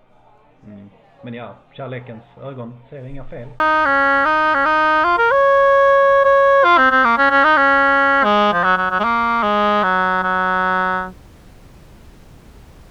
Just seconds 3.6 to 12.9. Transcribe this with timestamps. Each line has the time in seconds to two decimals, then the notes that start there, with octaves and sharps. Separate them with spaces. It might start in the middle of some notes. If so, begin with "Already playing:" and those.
Already playing: D#4
3.85 C#4
4.25 D#4
4.54 C#4
4.65 D#4
5.04 F4
5.18 A#4
5.31 C#5
6.24 C#5
6.64 F4
6.77 C4
6.91 C4
7.04 A#3
7.18 C#4
7.30 C#4
7.44 D#4
7.57 C#4
8.24 G#3
8.53 F3
8.64 F#3
8.77 F#3
8.90 F#3
8.99 G#3
9.04 A#3
9.43 G#3
9.83 F#3
10.23 F#3